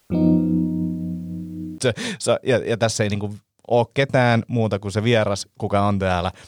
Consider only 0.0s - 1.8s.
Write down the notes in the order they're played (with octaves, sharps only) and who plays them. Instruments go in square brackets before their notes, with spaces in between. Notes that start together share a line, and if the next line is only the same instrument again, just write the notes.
[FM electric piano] F#2 F3 B3 D#4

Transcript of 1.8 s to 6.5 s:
ja, ja tässä ei niin kuin ole ketään muuta kuin se vieras, kuka on täällä,